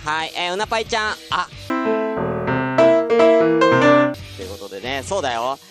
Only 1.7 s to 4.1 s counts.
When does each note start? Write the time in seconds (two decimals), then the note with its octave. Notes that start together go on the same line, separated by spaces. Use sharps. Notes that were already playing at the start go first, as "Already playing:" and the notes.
Already playing: C4 E4 E5
1.85 A3
2.17 E1
2.47 C3
2.78 A#3 E4 E5
3.10 A#3
3.19 E4 E5
3.40 E3
3.61 C5
3.72 C3
3.81 D4 D5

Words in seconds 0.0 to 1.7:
はい。えー、うなぱいちゃん、あ、